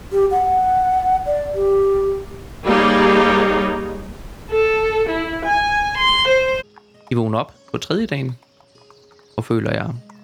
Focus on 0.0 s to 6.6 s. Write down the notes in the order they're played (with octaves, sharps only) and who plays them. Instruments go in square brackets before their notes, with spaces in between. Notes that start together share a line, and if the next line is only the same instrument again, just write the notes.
[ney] G4
F#5
D5
G4
[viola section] G3 A#3 D#4 G4 G#4 C#5
[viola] A4
E4
G#5
C6
C5